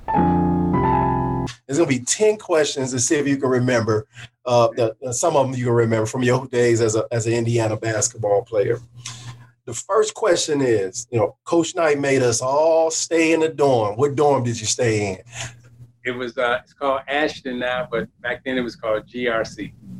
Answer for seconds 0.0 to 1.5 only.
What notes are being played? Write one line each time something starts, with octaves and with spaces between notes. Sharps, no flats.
A5
F2 D3 F3 G#5
C2 C3 F3 B5
A5
G#5
A5